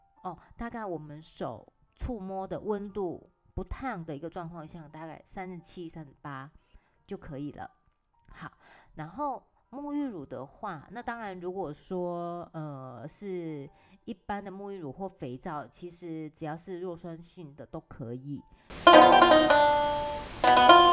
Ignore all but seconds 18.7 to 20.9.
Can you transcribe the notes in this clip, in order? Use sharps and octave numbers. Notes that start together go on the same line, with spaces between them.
F4
D3 F3 B3 D#4
F4
G4
F4
D#4
D4
B2 B3
B3
F4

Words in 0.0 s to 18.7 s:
哦。大概我们手触摸的温度不烫的一个状况下，大概三十七、三十八就可以了。好，然后沐浴乳的话，那当然如果说呃是一般的沐浴乳或肥皂，其实只要是弱酸性的都可以。